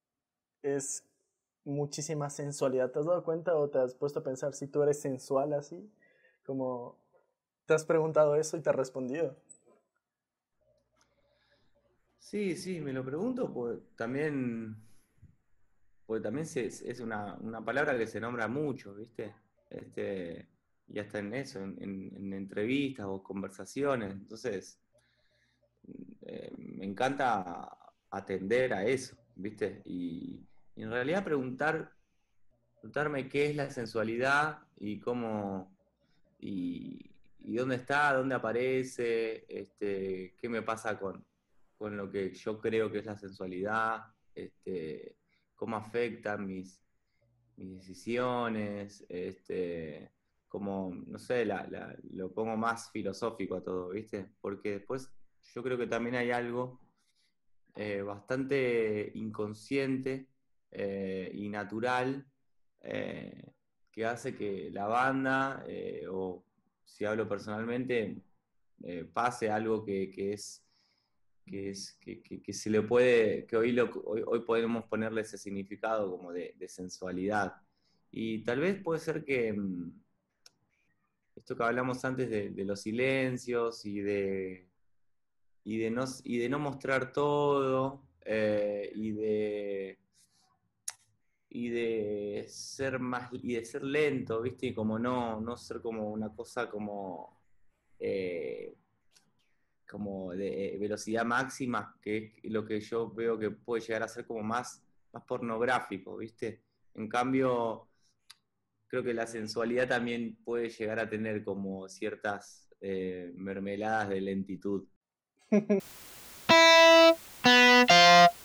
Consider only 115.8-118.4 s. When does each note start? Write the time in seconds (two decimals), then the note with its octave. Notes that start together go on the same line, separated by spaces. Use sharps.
116.50 E4
117.45 B3
117.90 C5 F5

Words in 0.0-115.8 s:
es muchísima sensualidad. ¿Te has dado cuenta o te has puesto a pensar si tú eres sensual así? Como te has preguntado eso y te has respondido. Sí, sí, me lo pregunto, pues también, pues también es una, palabra que se nombra mucho, ¿viste? Este, y hasta en eso, en, entrevistas o conversaciones. Entonces, eh, me encanta atender a eso, ¿viste? Y, y en realidad preguntar, preguntarme qué es la sensualidad y cómo, y, dónde está, dónde aparece, este, qué me pasa con, lo que yo creo que es la sensualidad, este, cómo afectan mis, decisiones, este, como, no sé, lo pongo más filosófico a todo, ¿viste? Porque después yo creo que también hay algo eh, bastante inconsciente eh, y natural eh, que hace que la banda, o si hablo personalmente, pase algo que, es que, es, que, se le puede, que hoy, lo, hoy, podemos ponerle ese significado como de, sensualidad. Y tal vez puede ser que mm, esto que hablamos antes de, los silencios y de, y de, no, y de no mostrar todo eh, y de y de ser más y de ser lento, ¿viste? Y como no, no ser como una cosa como eh, como de velocidad máxima, que es lo que yo veo que puede llegar a ser como más, más pornográfico, ¿viste? En cambio, creo que la sensualidad también puede llegar a tener como ciertas eh, mermeladas de lentitud.